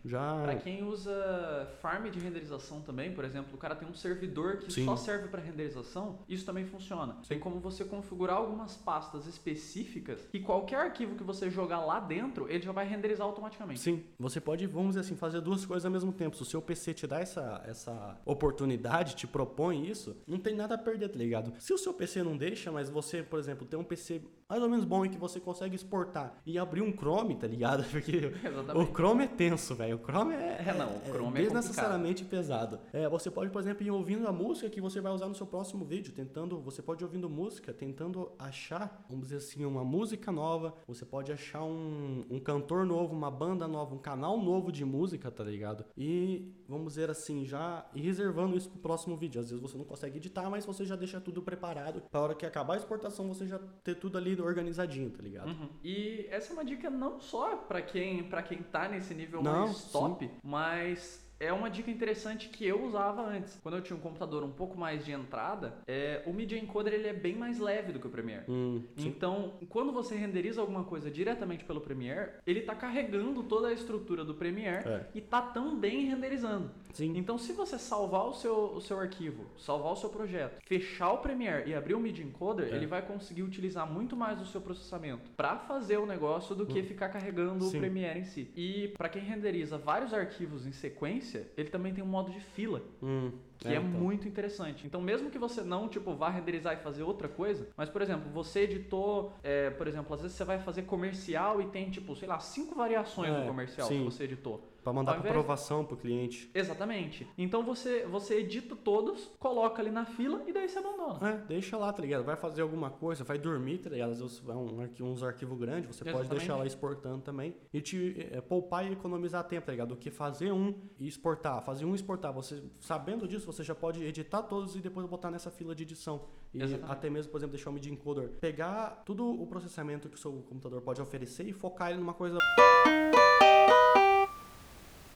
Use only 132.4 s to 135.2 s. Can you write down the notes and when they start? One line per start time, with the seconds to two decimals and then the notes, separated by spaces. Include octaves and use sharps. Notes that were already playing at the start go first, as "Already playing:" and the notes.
Already playing: F5
132.58 B4 D5
132.85 D#4
133.13 B4 D5
133.41 G4 D#5
133.68 B4 D#5
133.95 G4